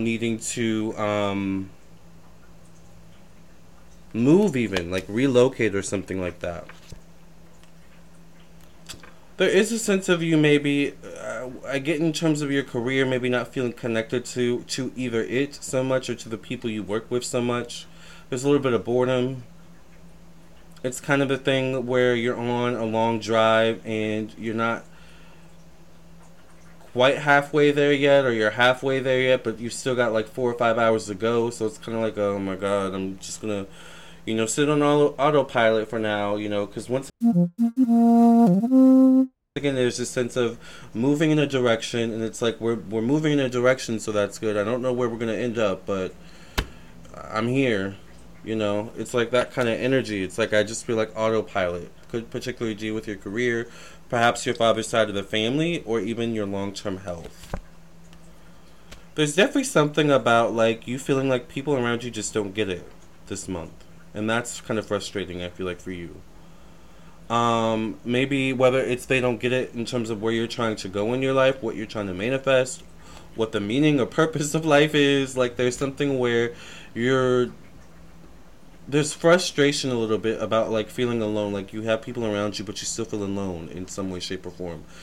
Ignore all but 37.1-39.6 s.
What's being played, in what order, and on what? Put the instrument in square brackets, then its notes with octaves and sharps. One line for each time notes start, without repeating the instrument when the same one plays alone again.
[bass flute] A#3
F3
A#3
C4
A#3
F3
G3
A#3
C4